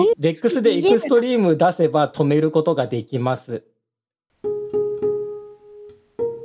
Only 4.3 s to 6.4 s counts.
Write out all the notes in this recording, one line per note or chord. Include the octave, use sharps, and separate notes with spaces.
G#4
G#4
G#4
A#4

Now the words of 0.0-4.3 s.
DEX でエクストリーム出せば止めることができます。